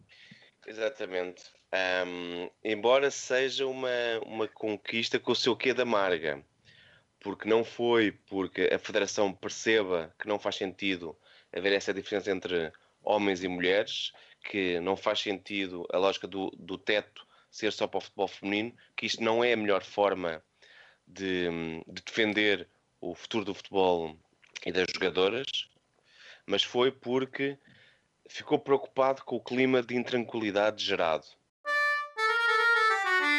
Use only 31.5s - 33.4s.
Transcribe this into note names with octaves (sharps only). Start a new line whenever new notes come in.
D5
A4
A#4
A#4
A4
A#4
A4
G4
F#4
D4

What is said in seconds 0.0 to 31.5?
Exatamente. Ahm, embora seja uma, uma conquista com o seu quê da amarga, porque não foi porque a Federação perceba que não faz sentido haver essa diferença entre homens e mulheres, que não faz sentido a lógica do, do teto ser só para o futebol feminino, que isto não é a melhor forma de, de defender o futuro do futebol e das jogadoras, mas foi porque ficou preocupado com o clima de intranquilidade gerado.